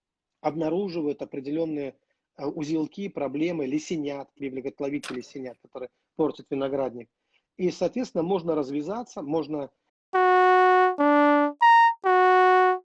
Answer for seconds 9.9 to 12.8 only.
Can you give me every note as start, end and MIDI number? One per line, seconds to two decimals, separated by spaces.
10.15 10.91 66
10.99 11.48 62
11.62 11.89 82
12.05 12.74 66